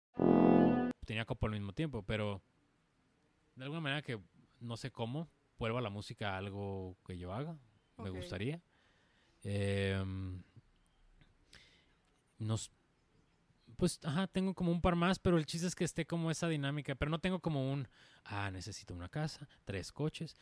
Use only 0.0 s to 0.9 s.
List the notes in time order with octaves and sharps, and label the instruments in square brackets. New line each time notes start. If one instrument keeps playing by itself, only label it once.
[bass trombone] F1 [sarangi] B3